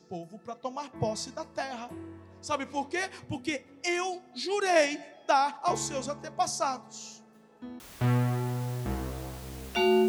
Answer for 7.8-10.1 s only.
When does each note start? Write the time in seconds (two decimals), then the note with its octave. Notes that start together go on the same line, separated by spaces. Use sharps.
8.01 B2
8.85 C2
9.75 A3 F#4 F5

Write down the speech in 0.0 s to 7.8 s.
povo para tomar posse da terra. Sabe por quê? Porque eu jurei dar aos seus antepassados.